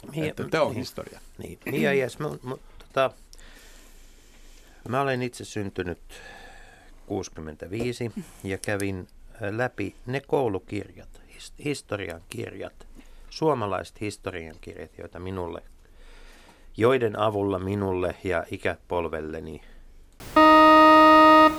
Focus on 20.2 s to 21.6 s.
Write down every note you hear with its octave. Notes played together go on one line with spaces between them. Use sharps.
D#4